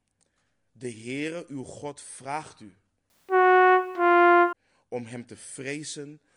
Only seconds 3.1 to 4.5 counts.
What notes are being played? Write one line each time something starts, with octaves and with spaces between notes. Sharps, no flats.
F#4
F4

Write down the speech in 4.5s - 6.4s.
om Hem te vrezen,